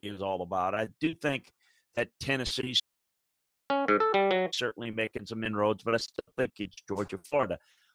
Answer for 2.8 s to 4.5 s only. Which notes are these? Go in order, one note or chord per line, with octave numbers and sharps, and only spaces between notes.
C#4
G#2
A4
G3
F#3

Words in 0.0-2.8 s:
is all about. I do think that Tennessee's